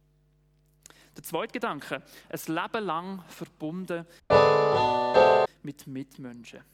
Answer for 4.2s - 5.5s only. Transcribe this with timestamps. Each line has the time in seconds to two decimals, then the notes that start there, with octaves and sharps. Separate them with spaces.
4.30 D3 G#3 C4 G#4 B4 D5
4.72 B2 B3 D4
5.14 C3 G#3 B3 D4 A4 C5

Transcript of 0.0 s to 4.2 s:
Der zweite Gedanke, ein Leben lang verbunden